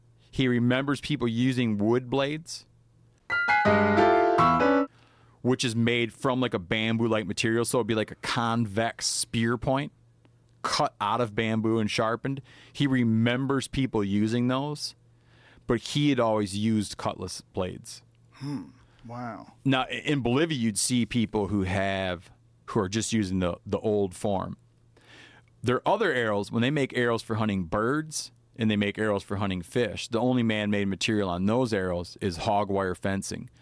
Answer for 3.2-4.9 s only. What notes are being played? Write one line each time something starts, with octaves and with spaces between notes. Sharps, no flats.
F6 B6
G#5 F#6 B6 C7
G2 G#3 D#5
E4 F4 G4 A4
E2 F5 B5 C#6 E6
C#4 D4 B4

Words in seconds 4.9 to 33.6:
which is made from like a bamboo like material, so it'd be like a convex spear point cut out of bamboo and sharpened. He remembers people using those, but he had always used cutlass blades. Hmm. Wow. Now in Bolivia, you'd see people who have who are just using the the old form. Their other arrows, when they make arrows for hunting birds and they make arrows for hunting fish, the only man-made material on those arrows is hog wire fencing.